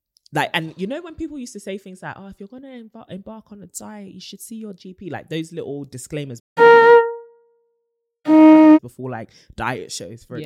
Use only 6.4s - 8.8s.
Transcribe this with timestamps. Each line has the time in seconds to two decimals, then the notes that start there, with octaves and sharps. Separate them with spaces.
6.59 A#4
8.30 D#4